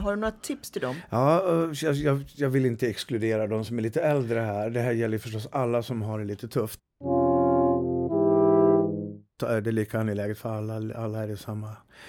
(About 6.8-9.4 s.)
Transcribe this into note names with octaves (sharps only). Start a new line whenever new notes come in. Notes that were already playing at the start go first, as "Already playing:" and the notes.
F2 C3 F3 C#4 F4
G#2 E3 E4 G4